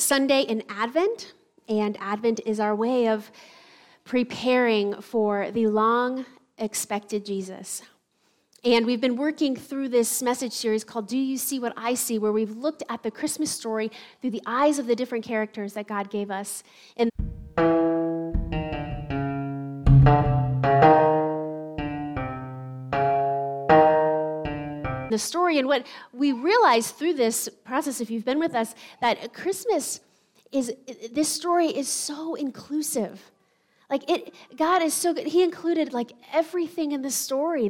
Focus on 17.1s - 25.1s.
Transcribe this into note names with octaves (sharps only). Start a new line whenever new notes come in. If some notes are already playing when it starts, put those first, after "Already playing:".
D#3
E3
E3
D#3
D3
D3
C#3
C#3
C#3
D3
C3
C#3
D#3
D3
C3
C#3
D#3
D3
C3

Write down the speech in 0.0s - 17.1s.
Sunday in Advent, and Advent is our way of preparing for the long expected Jesus. And we've been working through this message series called Do You See What I See, where we've looked at the Christmas story through the eyes of the different characters that God gave us in